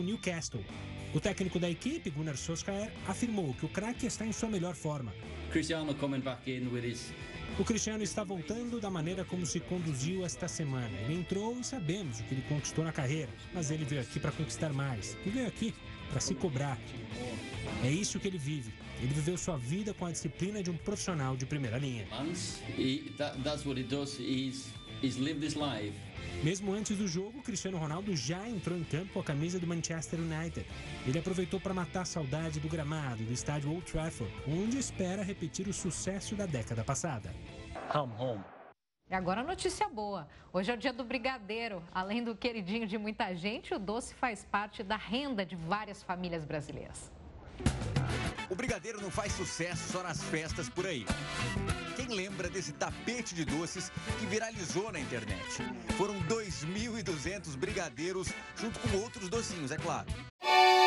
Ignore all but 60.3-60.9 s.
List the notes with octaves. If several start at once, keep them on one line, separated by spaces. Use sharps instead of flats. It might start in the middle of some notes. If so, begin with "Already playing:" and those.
F#4 D5 F#5 A5